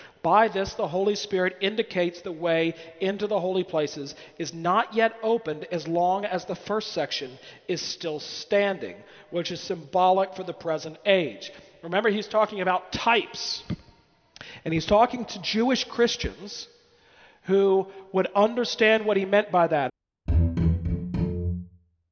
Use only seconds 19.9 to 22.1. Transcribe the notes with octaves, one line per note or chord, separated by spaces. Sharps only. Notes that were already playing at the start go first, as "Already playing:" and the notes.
E2
E2
F2
F2